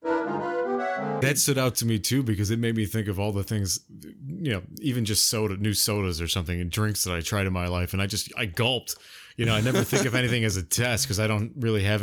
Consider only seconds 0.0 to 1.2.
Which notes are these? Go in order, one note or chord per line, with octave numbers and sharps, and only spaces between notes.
D4 E4 A#4 B4
G2 D3 G#3 D#4 F4
F4 B4
B3 G4
C#5 E5 F#5
D3 G#3 A#3 C4